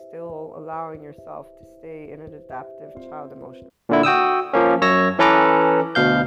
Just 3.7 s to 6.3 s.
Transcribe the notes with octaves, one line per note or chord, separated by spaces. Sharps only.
A#2 D3 E4
F#4 G5 D#6 E6
F3 A#3 C#4
F#2 C#5 E6 A#6
E3 C#4 A4 B4 A#5 D6
D2 B2 F5 G6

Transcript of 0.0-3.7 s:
still allowing yourself to stay in an adaptive child emotion